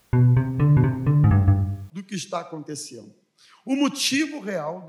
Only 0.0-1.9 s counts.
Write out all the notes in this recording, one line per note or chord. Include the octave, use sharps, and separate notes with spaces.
B2
C3
D3
B2
C3
D3
G#2
G2
G2